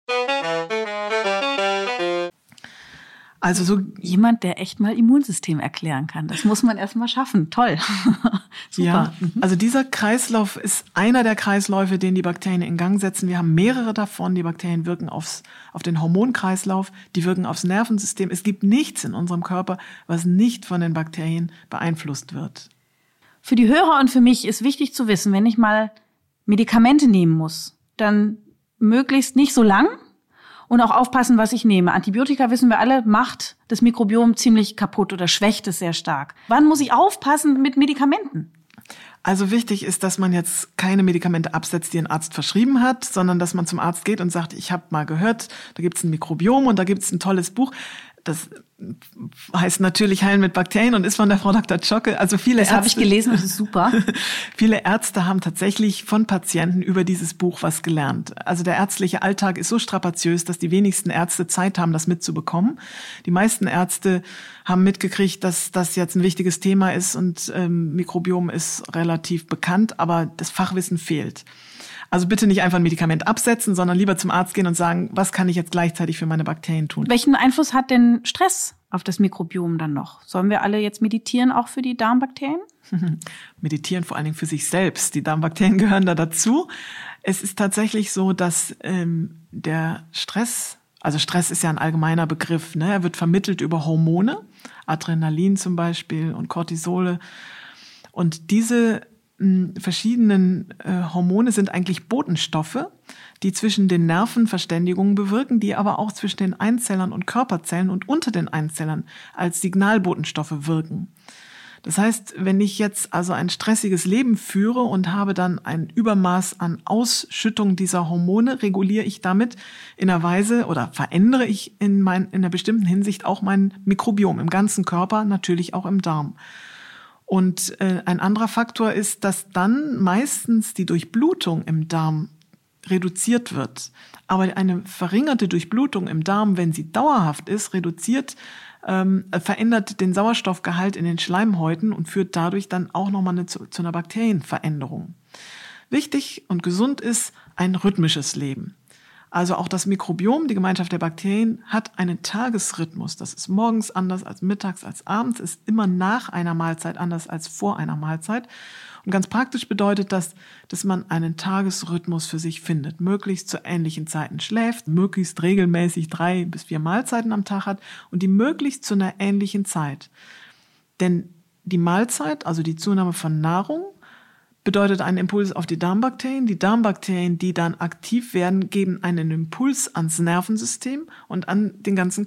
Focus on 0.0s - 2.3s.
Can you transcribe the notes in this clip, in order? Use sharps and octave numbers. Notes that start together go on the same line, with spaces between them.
B3
C#4
E3
A3
G#3
A3
G3
C#4
G3
B3
F3